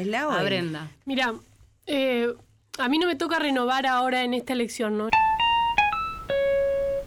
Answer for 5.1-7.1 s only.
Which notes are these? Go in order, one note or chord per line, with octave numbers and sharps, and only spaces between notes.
A5
A#5
G#5
E6
C#5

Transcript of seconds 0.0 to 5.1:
¿Es la o a? Brenda. Mira, eh, a mí no me toca renovar ahora en esta elección, ¿no?